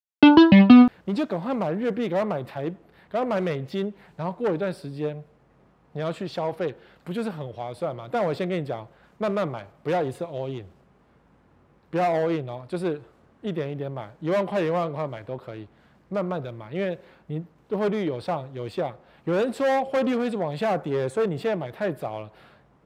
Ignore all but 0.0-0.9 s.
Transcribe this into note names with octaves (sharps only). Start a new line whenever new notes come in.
D4
E4
G3
B3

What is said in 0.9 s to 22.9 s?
你就赶快买日币，赶快买台，赶快买美金。然后过一段时间，你要去消费，不就是很划算吗？但我先跟你讲，慢慢买，不要一次 all in，不要 all in 哦，就是 一点一点买，一万块一万块买都可以，慢慢的买，因为你。汇率有上有下，有人说汇率会是往下跌，所以你现在买太早了。